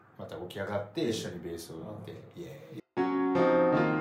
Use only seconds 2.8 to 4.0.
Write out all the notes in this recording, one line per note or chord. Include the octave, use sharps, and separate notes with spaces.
F#3 C#4 F#4
F3 C4 D#4 F#4
D#3 A#3 F4